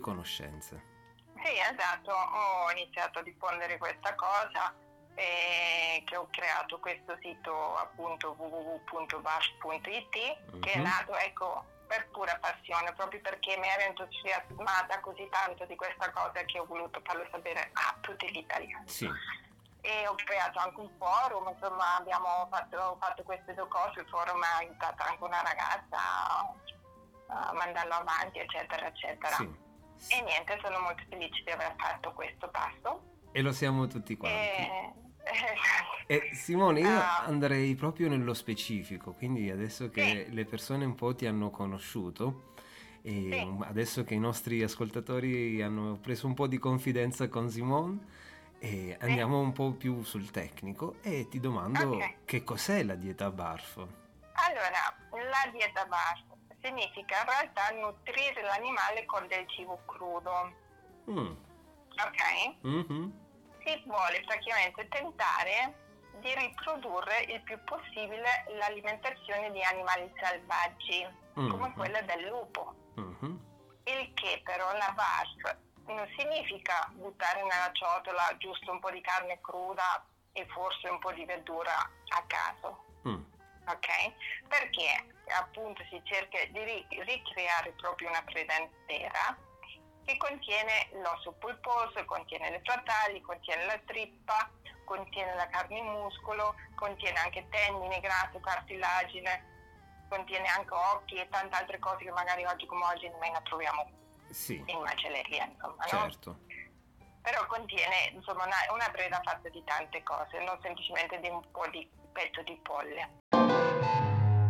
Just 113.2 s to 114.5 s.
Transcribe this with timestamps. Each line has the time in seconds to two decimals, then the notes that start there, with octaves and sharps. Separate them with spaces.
113.33 A#2 F3 A#3 G4 C5
113.49 E3 B4 C5
113.81 C#3 A5
114.02 G#2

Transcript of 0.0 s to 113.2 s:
conoscenze. Sì, esatto, ho iniziato a diffondere questa cosa e che ho creato questo sito appunto www.bash.it che è Mhm. nato ecco per pura passione, proprio perché mi ero entusiasmata così tanto di questa cosa che ho voluto farlo sapere a tutti gli italiani. Sì, E ho creato anche un forum, insomma abbiamo fatto, fatto queste due cose, il forum ha aiutato anche una ragazza a, a mandarlo avanti, eccetera, eccetera. sì. E niente, sono molto felice di aver fatto questo passo. E lo siamo tutti quanti. E... E Simone, io Ah. andrei proprio nello specifico, quindi adesso che Sì. le persone un po' ti hanno conosciuto e Sì. adesso che i nostri ascoltatori hanno preso un po' di confidenza con Simone, e andiamo un po' più sul tecnico e ti domando Ok. che cos'è la dieta BARF? Allora, la dieta BARF significa in realtà nutrire l'animale con del cibo crudo, Mm, ok? mhm, Si vuole praticamente tentare di riprodurre il più possibile l'alimentazione di animali selvaggi, come Mhm. quella del lupo. mhm. Il che però la BARF non significa buttare nella ciotola giusto un po' di carne cruda e forse un po' di verdura a caso, Mm, ok? Perché appunto si cerca di ri- ricreare proprio una preda intera che contiene l'osso pulposo, contiene le fratali, contiene la trippa, contiene la carne in muscolo, contiene anche tendine, grasso, cartilagine, contiene anche occhi e tante altre cose che magari oggi come oggi nemmeno troviamo Sì, in macelleria, insomma, no? certo. Però contiene insomma una, una preda fatta di tante cose, non semplicemente di un po' di pezzo di polle,